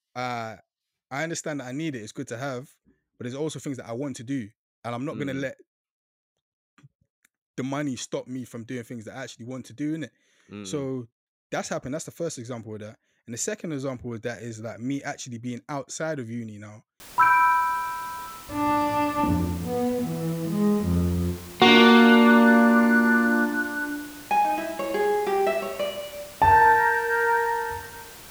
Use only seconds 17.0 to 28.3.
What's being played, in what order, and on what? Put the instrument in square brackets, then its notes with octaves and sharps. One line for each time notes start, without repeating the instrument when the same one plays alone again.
[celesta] B5 E6 G6 D7
[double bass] D4
F2
B3
E3
G#3
F2
[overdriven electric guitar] A#3 [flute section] D4 F4 F#6 [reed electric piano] F#4
[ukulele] G#5
D#4
E4
C#5
G#4
G4
E5
C#5
D5
[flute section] A#4 G6 [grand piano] A5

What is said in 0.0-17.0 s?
I I understand that I need it it's good to have but there's also things that I want to do and I'm not gonna Mm. let the money stop me from doing things that I actually want to do in it Mm. so that's happened that's the first example of that and the second example of that is like me actually being outside of uni now